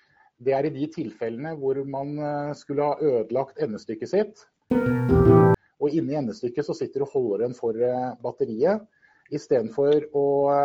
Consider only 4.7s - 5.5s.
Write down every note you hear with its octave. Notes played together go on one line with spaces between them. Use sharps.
B3 A#4
B2
A#1 E2 B2 C4 G4
A2 E3 B3 E4 G4
D4